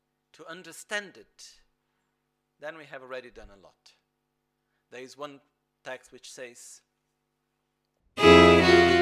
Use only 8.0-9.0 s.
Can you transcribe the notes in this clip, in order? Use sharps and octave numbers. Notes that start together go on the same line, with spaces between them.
F2 E4 G#4
F4 F#4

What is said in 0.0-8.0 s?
to understand it, then we have already done a lot. There is one text which says,